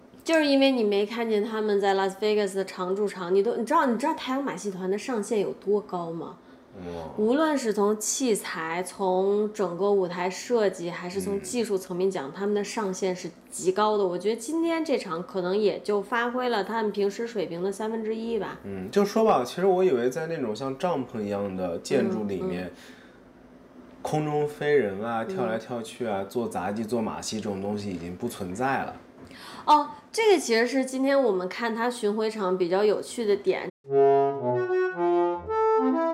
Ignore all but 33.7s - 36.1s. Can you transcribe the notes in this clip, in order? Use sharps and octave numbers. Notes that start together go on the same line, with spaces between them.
C#3
B2
F#4
F#4
F3
E2
A4
C4
E4